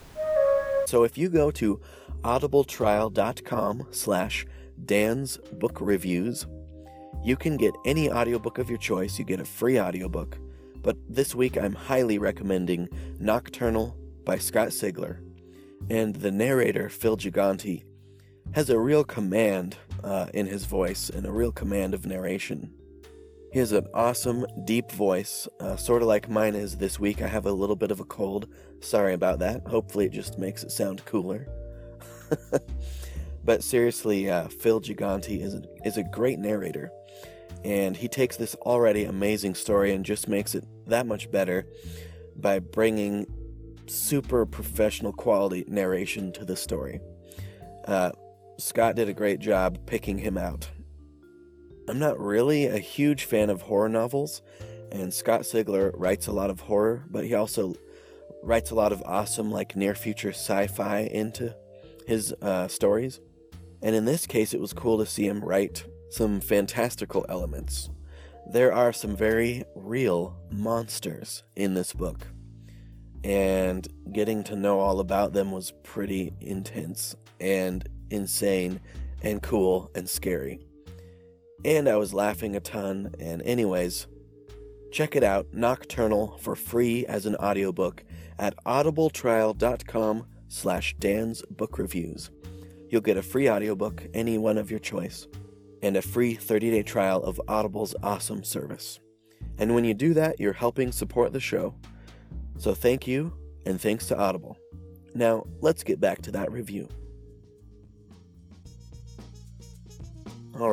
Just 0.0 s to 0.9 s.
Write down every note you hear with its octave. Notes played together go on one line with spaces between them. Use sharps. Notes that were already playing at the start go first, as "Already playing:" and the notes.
D#5
C#5
C#5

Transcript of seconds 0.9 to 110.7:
so if you go to audibletrial.com slash Dan's Book Reviews, you can get any audiobook of your choice. You get a free audiobook but this week I'm highly recommending Nocturnal by Scott Sigler. And the narrator, Phil Gigante, has a real command uh, in his voice and a real command of narration. He has an awesome, deep voice, uh, sort of like mine is this week. I have a little bit of a cold. Sorry about that. Hopefully, it just makes it sound cooler. but seriously, uh, Phil Gigante is is a great narrator, and he takes this already amazing story and just makes it that much better by bringing super professional quality narration to the story. Uh, Scott did a great job picking him out. I'm not really a huge fan of horror novels, and Scott Sigler writes a lot of horror, but he also writes a lot of awesome, like near future sci fi into his uh, stories. And in this case, it was cool to see him write some fantastical elements. There are some very real monsters in this book, and getting to know all about them was pretty intense and insane and cool and scary and I was laughing a ton. And, anyways, check it out Nocturnal for free as an audiobook at audibletrial.com slash Dan's Book Reviews. You'll get a free audiobook, any one of your choice, and a free 30 day trial of Audible's awesome service. And when you do that, you're helping support the show. So thank you, and thanks to Audible. Now, let's get back to that review. All